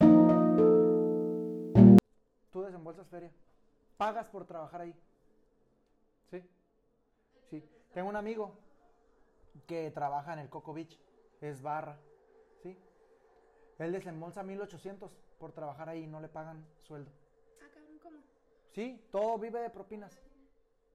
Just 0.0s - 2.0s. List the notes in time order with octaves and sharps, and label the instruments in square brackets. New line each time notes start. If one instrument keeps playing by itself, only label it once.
[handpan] F3 A#3 D#4 D#5
D#5
A4
A#2 G3 A#3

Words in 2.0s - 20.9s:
tú desembolsas feria. Pagas por trabajar ahí. ¿Sí? Sí. Tengo un amigo que trabaja en el Coco Beach, es barra, ¿sí? Él desembolsa 1800 por trabajar ahí y no le pagan sueldo. Ah, cabrón, ¿cómo? Sí, todo vive de propinas.